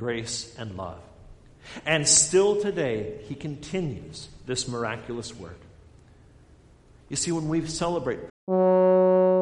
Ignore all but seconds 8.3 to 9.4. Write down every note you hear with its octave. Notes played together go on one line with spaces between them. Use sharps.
F#3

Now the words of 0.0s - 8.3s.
grace and love. And still today, he continues this miraculous work. You see, when we celebrate